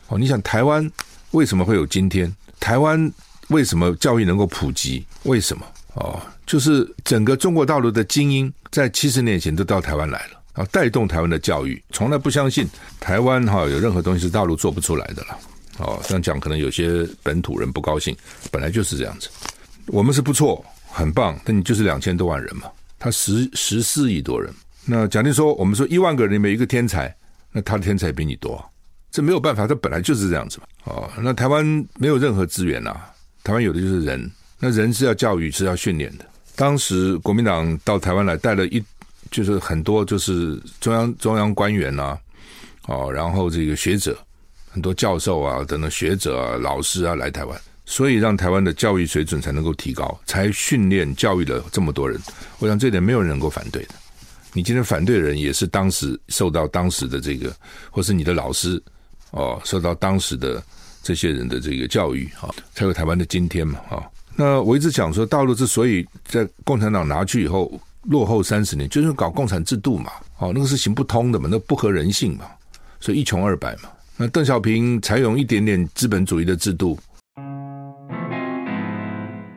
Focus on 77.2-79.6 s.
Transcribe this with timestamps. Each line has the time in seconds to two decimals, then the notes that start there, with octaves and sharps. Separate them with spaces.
77.37 C#3
78.09 B2 E3 F3 A3
78.31 C4 F4 F#4 D#5 F5 G#5
78.66 G#2 B2 F3 G#3 B3 E4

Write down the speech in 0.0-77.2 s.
哦，你想台湾为什么会有今天？台湾为什么教育能够普及？为什么？哦，就是整个中国大陆的精英在七十年前都到台湾来了。啊，带动台湾的教育，从来不相信台湾哈有任何东西是大陆做不出来的了。哦，这样讲可能有些本土人不高兴，本来就是这样子。我们是不错，很棒，但你就是两千多万人嘛，他十十四亿多人。那假定说，我们说一万个人里面一个天才，那他的天才比你多，这没有办法，他本来就是这样子嘛。哦，那台湾没有任何资源呐，台湾有的就是人，那人是要教育，是要训练的。当时国民党到台湾来，带了一。就是很多就是中央中央官员呐、啊，哦，然后这个学者，很多教授啊等等学者啊老师啊来台湾，所以让台湾的教育水准才能够提高，才训练教育了这么多人。我想这点没有人能够反对的。你今天反对的人也是当时受到当时的这个，或是你的老师哦，受到当时的这些人的这个教育啊，才有台湾的今天嘛啊。那我一直讲说，大陆之所以在共产党拿去以后。落后三十年，就是搞共产制度嘛，哦，那个是行不通的嘛，那不合人性嘛，所以一穷二白嘛。那邓小平采用一点点资本主义的制度，